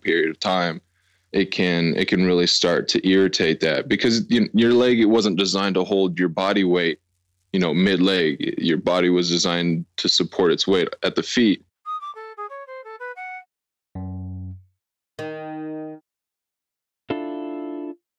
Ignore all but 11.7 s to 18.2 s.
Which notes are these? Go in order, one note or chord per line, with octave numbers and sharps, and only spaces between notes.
D#6
D6
A4
G#4
C#5
C5
A4
B4
F#5
F#2
D#3
D4 E4 F4 A4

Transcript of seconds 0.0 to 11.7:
period of time it can it can really start to irritate that because you, your leg it wasn't designed to hold your body weight you know mid leg your body was designed to support its weight at the feet.